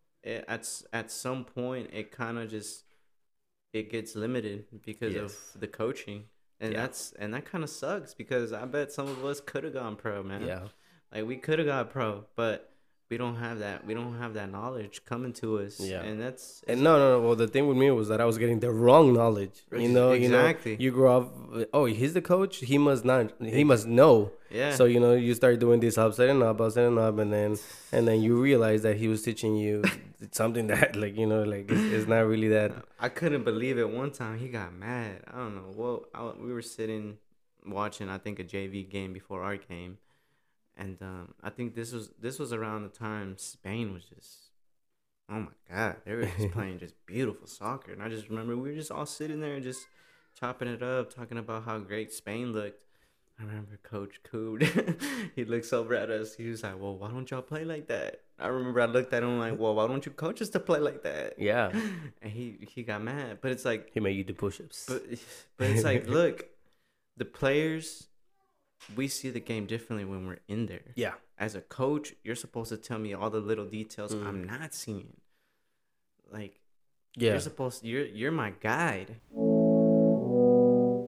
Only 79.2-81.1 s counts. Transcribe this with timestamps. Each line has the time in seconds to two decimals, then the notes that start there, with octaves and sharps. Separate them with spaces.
79.32 E3 A3 C#4
80.15 B2 G3 B3